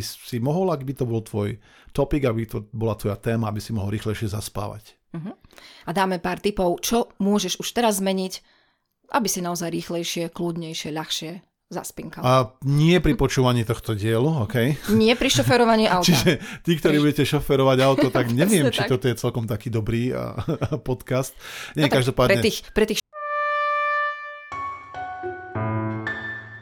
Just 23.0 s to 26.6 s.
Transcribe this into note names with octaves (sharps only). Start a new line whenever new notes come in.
D5
C#6
F#5
F#4
A2
A6